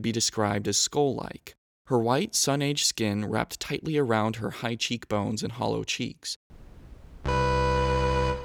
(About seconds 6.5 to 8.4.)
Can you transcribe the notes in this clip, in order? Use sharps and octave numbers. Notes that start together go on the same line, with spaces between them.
C2 B4